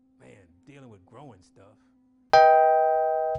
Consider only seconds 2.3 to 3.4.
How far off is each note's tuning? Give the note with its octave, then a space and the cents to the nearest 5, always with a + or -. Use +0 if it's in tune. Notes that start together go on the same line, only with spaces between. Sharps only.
B4 -30 D#5 +30 G5 +0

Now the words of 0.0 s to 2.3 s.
man, dealing with growing stuff.